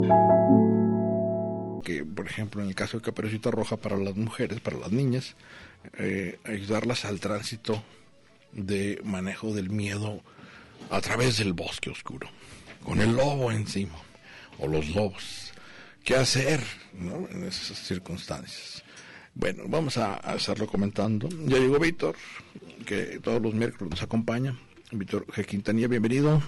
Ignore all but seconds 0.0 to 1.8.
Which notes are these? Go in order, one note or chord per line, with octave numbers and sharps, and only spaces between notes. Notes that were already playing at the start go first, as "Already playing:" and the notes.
Already playing: A2 F#3 A3
E5 G#5
E5 G#5
A2 F#3 A3